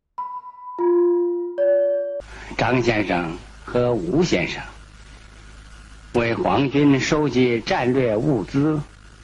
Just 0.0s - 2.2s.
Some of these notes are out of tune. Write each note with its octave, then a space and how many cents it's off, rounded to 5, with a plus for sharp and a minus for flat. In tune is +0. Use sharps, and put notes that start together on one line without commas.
B5 +10
F4 +0
D5 -45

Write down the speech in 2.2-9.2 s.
张先生和吴先生为皇军收集战略物资，